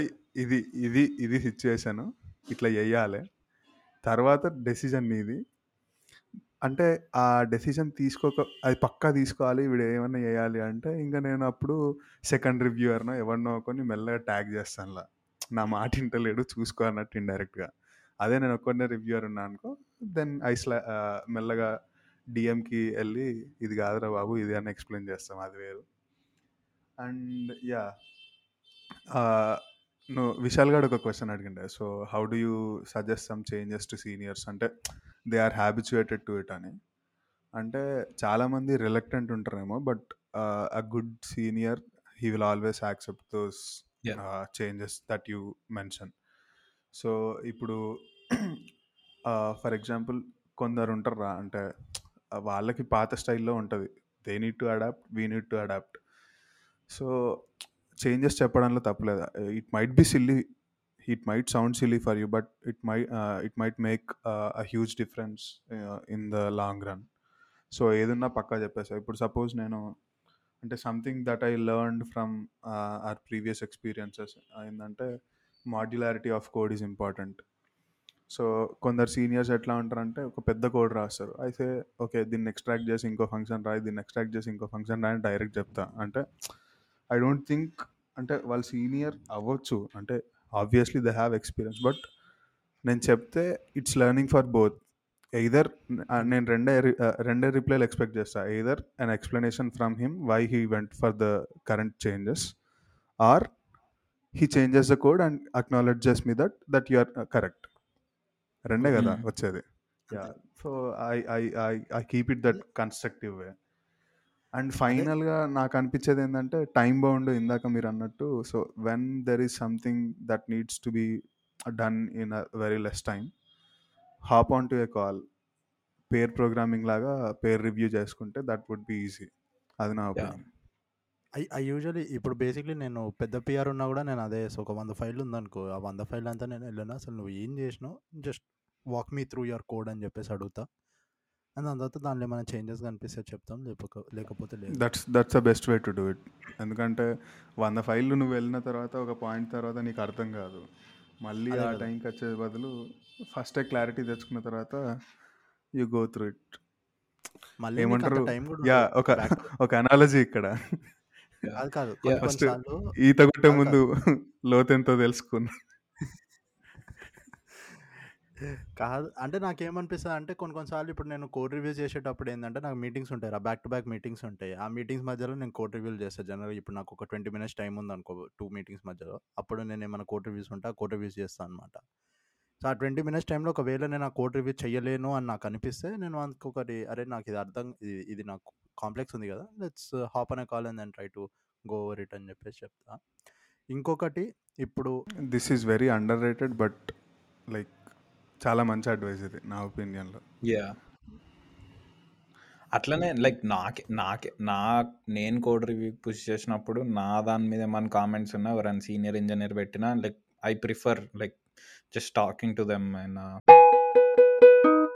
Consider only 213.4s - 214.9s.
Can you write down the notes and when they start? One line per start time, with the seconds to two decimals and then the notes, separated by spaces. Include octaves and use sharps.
213.48 B4 G#5
213.72 B4
213.95 B4
214.18 B4
214.42 B4
214.64 D#4